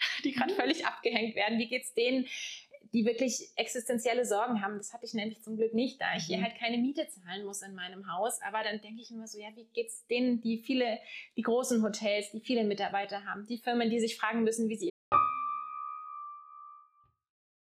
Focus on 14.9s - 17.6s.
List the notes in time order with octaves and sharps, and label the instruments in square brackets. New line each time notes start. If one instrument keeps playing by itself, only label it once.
[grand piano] D6 D#6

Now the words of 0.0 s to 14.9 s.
die gerade mhm. völlig abgehängt werden? Wie geht's denen, die wirklich existenzielle Sorgen haben. Das hatte ich nämlich zum Glück nicht, da ich hier mhm. halt keine Miete zahlen muss in meinem Haus. Aber dann denke ich immer so, ja, wie geht's denen, die viele, die großen Hotels, die viele Mitarbeiter haben, die Firmen, die sich fragen müssen, wie sie